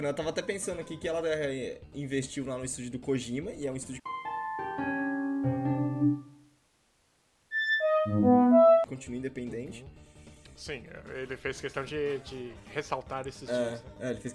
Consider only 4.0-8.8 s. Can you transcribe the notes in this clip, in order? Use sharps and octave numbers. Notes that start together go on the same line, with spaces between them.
C6
A5
G4
C#4
C3
D4
A6
D#5
G#2
B3
E5